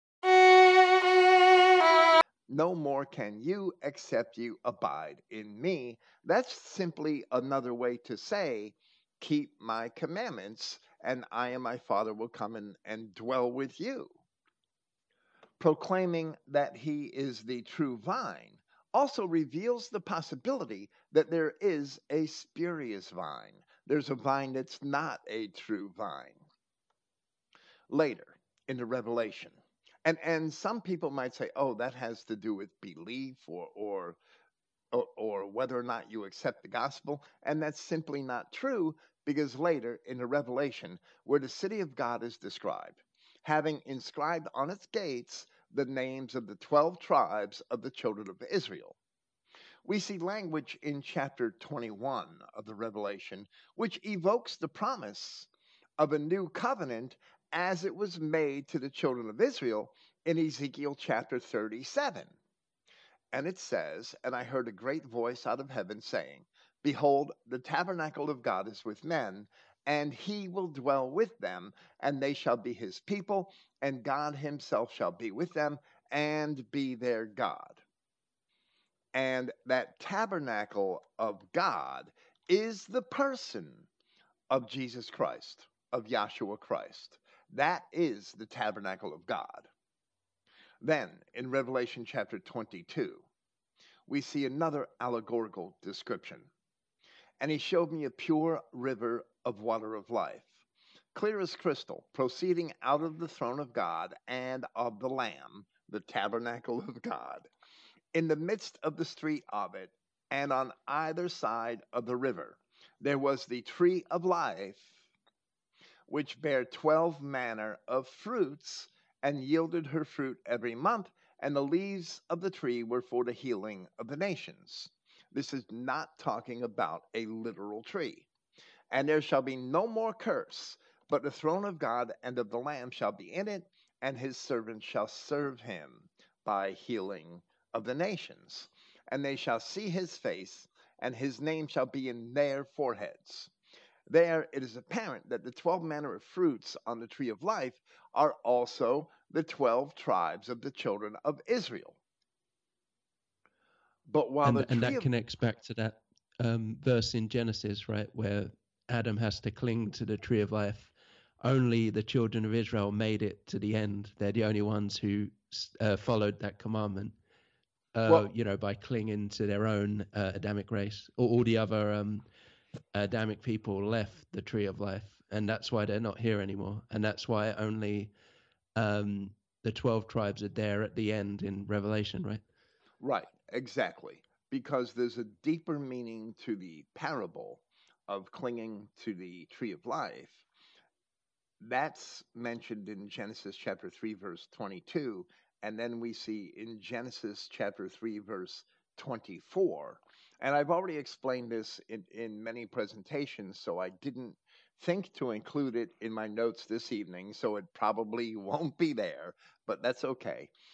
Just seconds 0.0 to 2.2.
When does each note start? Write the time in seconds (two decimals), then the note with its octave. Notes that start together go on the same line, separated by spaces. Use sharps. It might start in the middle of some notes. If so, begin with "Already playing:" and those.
0.25 F#4
1.04 F#4
1.83 E4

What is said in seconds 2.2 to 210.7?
No more can you except you abide in me. That's simply another way to say, keep my commandments, and I and my Father will come in and dwell with you proclaiming that he is the true vine, also reveals the possibility that there is a spurious vine. There's a vine that's not a true vine. Later in the Revelation, and, and some people might say, oh, that has to do with belief or, or, or, whether or not you accept the gospel. And that's simply not true because later in the Revelation, where the city of God is described, having inscribed on its gates the names of the 12 tribes of the children of Israel. We see language in chapter 21 of the Revelation which evokes the promise of a new covenant as it was made to the children of Israel in Ezekiel chapter 37. And it says, And I heard a great voice out of heaven saying, Behold, the tabernacle of God is with men, and he will dwell with them, and they shall be his people, and God himself shall be with them and be their God. And that tabernacle of God is the person of Jesus Christ, of Yahshua Christ. That is the tabernacle of God. Then in Revelation chapter 22, we see another allegorical description. And he showed me a pure river of water of life, clear as crystal, proceeding out of the throne of God and of the Lamb, the tabernacle of God, in the midst of the street of it, and on either side of the river, there was the tree of life, which bare twelve manner of fruits, and yielded her fruit every month, and the leaves of the tree were for the healing of the nations. This is not talking about a literal tree. And there shall be no more curse, but the throne of God and of the Lamb shall be in it, and his servants shall serve him by healing of the nations. And they shall see his face, and his name shall be in their foreheads. There it is apparent that the 12 manner of fruits on the tree of life are also the 12 tribes of the children of Israel. But while and, and that of... connects back to that um, verse in Genesis, right, where Adam has to cling to the tree of life. Only the children of Israel made it to the end. They're the only ones who uh, followed that commandment. Uh, well, you know, by clinging to their own uh, Adamic race. All, all the other um, Adamic people left the tree of life, and that's why they're not here anymore. And that's why only um, the twelve tribes are there at the end in Revelation, right? Right, exactly. Because there's a deeper meaning to the parable of clinging to the tree of life, that's mentioned in Genesis chapter 3, verse 22. And then we see in Genesis chapter 3, verse 24. And I've already explained this in, in many presentations, so I didn't think to include it in my notes this evening, so it probably won't be there, but that's okay.